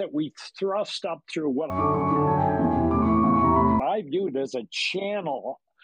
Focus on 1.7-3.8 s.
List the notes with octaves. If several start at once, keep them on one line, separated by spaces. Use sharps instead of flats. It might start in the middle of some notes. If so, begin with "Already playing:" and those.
Already playing: F#2 C#6
D3 D6
F#2 C#6
D3 A5
F#2 G#5
G5
D3
G#5
E2
C3 E3
A2 D6
E3 C#6
D6
E2 C#6
C#6
C3 E3 A#5
A2 B5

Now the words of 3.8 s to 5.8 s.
I viewed as a channel,